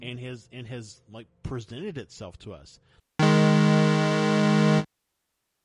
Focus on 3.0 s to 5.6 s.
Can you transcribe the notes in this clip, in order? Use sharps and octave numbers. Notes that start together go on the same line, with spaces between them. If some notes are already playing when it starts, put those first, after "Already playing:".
D#3 G#3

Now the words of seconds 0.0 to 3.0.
and has and has like presented itself to us.